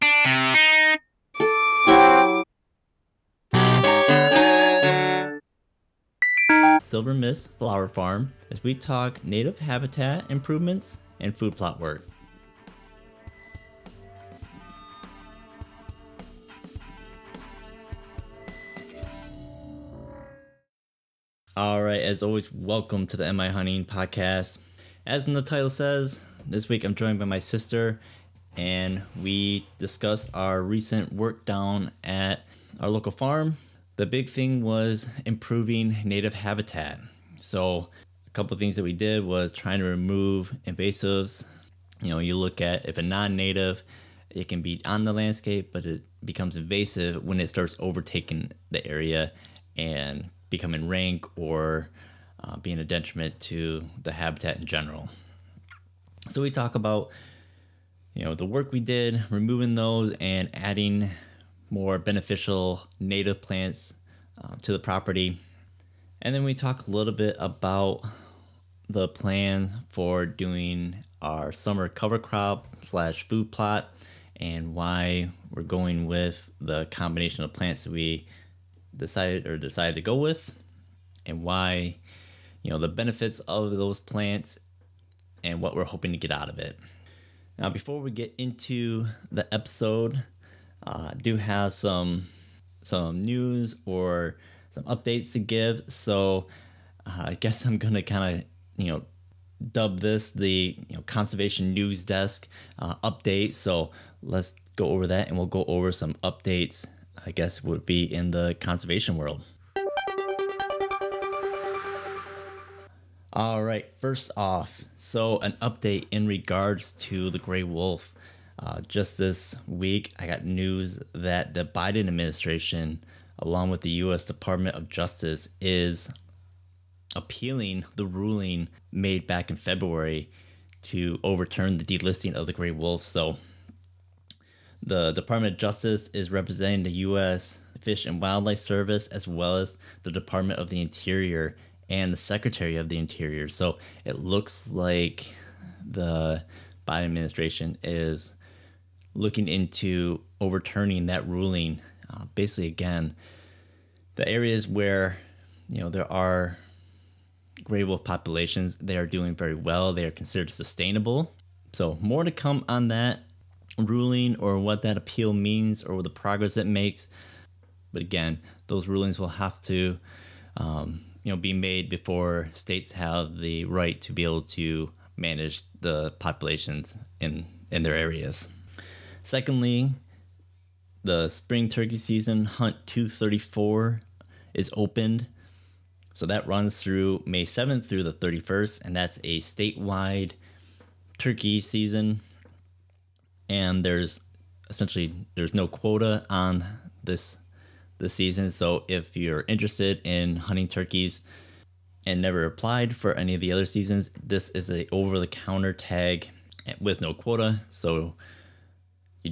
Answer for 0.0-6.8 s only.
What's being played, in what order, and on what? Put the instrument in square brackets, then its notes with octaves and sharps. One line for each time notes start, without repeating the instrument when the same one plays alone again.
[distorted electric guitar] D4
C3
D#4
[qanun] A4 [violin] D6
[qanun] F#3 E4 G4 [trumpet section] C4 F#4 G5
[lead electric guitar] B2 F#3 [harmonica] G4
[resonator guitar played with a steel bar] G#2 A#5 [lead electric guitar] C#5
[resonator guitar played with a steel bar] D3 B3
[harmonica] F#3 G#5 [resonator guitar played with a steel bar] D4 D#4
[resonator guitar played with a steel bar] D3 [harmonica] F#3
[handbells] B6
D7
D#4
G5